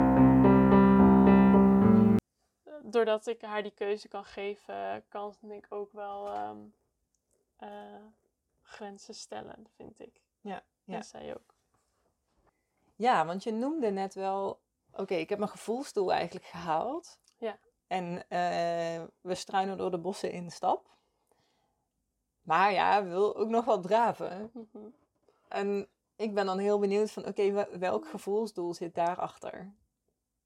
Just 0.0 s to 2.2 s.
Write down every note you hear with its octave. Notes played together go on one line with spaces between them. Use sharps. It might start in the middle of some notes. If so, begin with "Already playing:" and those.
Already playing: C2 C4
C3
G3
G3
C2
G3
G3
A2